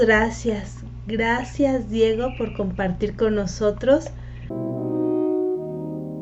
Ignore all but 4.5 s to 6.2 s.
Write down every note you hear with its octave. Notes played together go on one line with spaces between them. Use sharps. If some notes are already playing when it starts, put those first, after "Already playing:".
Already playing: C2 B2 G3 C4 E4
D#4 F#4
D#2 D#3 G3 C4 D#4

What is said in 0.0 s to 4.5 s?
gracias. Gracias Diego por compartir con nosotros